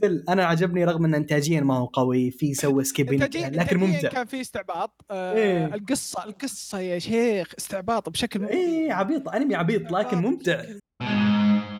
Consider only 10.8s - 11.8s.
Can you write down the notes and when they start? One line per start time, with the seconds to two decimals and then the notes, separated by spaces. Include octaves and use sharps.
11.01 B2
11.07 G#3
11.12 G#2